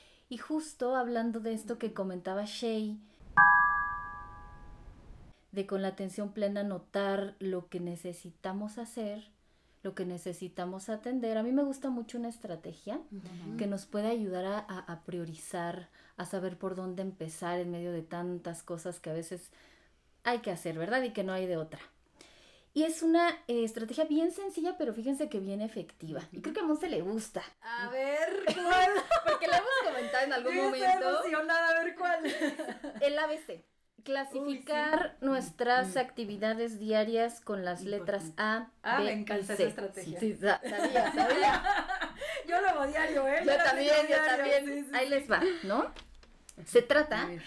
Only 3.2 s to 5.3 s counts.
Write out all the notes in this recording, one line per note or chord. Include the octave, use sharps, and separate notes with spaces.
G#5 B5 D6 G6 G#6